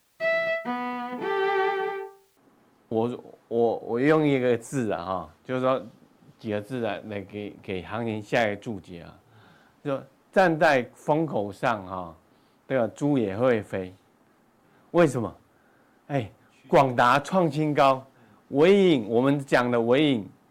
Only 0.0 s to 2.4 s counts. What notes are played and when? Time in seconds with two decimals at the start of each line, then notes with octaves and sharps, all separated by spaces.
0.21 E5
0.65 B3
1.20 G4 A4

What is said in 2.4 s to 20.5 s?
我我我用一个字啊，哈，就是说几个字来来给给行情下一个注解啊，就站在风口上哈，对吧猪也会飞，为什么？哎，广达创新高，微影我们讲的微影。